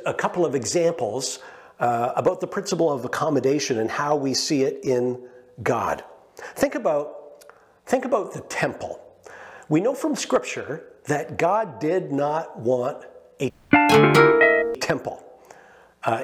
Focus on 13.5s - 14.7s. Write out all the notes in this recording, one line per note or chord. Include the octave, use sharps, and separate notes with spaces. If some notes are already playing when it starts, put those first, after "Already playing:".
D4 F5 A5
D3 A3 G#5
F4 G4 A4
A#3 E4 A#4
D#5 E5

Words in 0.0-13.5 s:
a couple of examples uh, about the principle of accommodation and how we see it in God. Think about, think about the temple. We know from Scripture that God did not want a